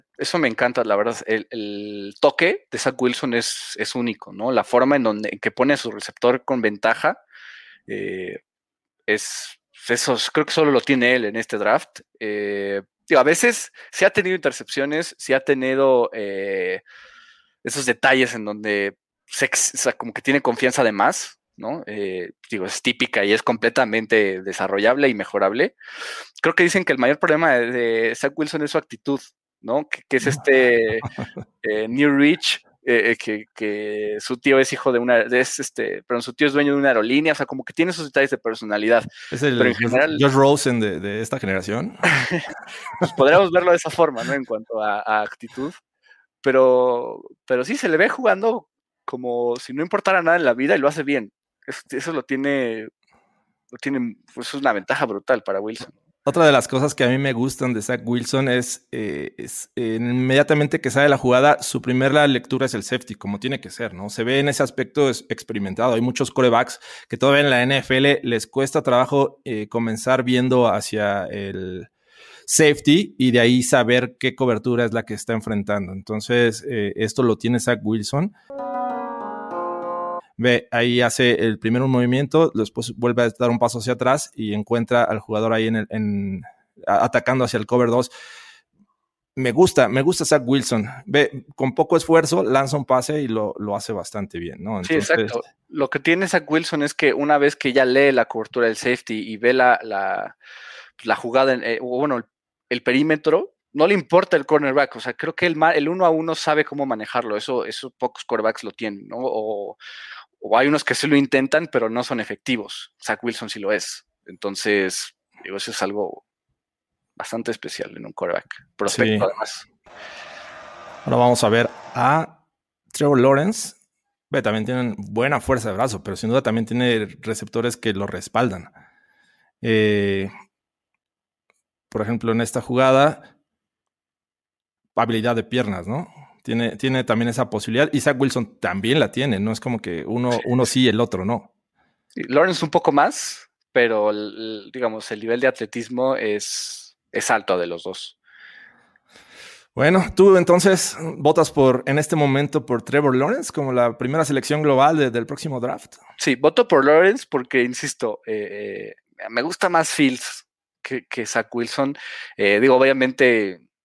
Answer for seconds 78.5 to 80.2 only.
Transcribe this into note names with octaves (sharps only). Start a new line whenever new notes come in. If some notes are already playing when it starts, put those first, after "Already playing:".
Already playing: C#4
B3
B3
A#3
G#3
F3
F3